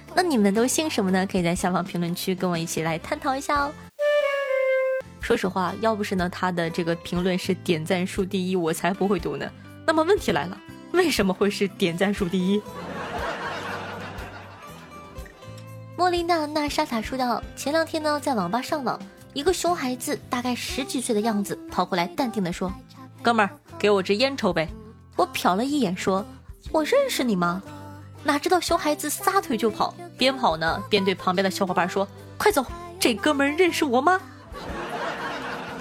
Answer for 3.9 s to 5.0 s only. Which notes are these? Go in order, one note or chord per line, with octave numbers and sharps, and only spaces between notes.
D5
C#5
C5